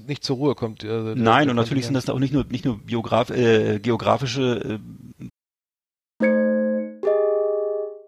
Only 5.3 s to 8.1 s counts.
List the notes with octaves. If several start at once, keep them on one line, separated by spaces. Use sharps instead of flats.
A3 D#4 C5 G#6 C#7
G4 G#4 D#5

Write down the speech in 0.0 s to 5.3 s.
nicht zur Ruhe kommt. Also, Nein, und natürlich sind das auch nicht nur nicht nur biograf, äh, geografische äh,